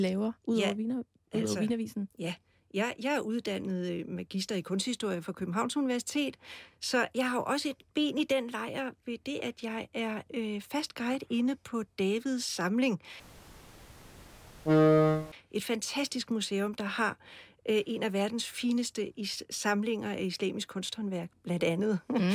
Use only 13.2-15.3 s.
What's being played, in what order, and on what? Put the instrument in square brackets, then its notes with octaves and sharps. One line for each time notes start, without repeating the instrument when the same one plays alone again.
[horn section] D#3